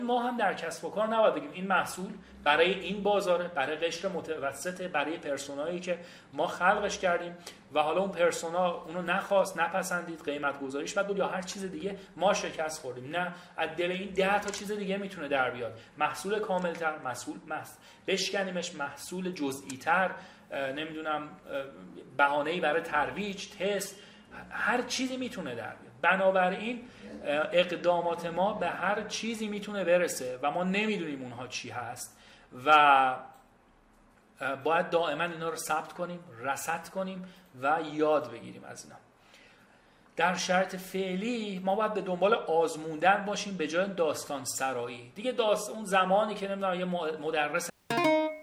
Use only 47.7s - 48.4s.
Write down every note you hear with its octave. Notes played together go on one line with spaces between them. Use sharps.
A#3
F4
D#4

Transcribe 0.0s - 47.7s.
ما هم در کسب و کار نباید بگیم این محصول برای این بازاره برای قشر متوسطه برای persona یی که ما خلقش کردیم و حالا اون پرسونا اونو نخواست نپسندید قیمت گذاریش بعد بود یا هر چیز دیگه ما شکست خوردیم. نه از دل این ده تا چیز دیگه می‌تونه در بیاد. محصول کاملتر محصول محصول بشکنیمش محصول جزئی تر نمی‌دونم بهانه‌ای برای ترویج تست هر چیزی می‌تونه در بیاد. بنابراین اقدامات ما به هر چیزی می‌تونه برسه و ما نمی‌دونیم اونها چی هست و باید دائما اینا رو ثبت کنیم رسط کنیم و یاد بگیریم از اینا. در شرط فعلی ما باید به دنبال آزموندن باشیم به جای داستان سرایی. دیگه داست اون زمانی که نمی‌دونم یه مدرس